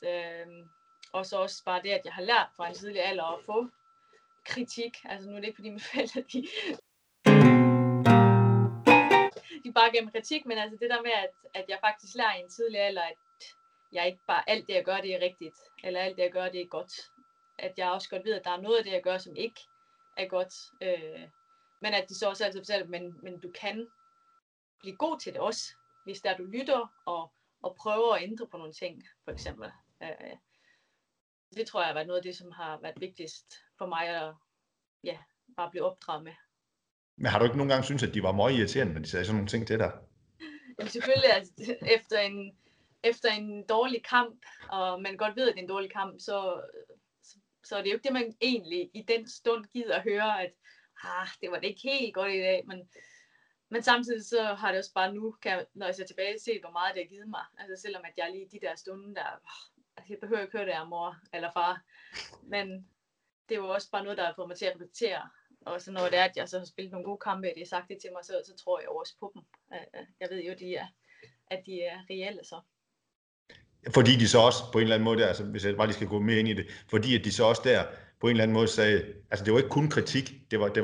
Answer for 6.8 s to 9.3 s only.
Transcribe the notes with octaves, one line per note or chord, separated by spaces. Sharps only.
D3 G#3 C4
B2 C4
A#2 G3
D4 B4 D#5 F5 G#5 A#5
G4 G5 A#5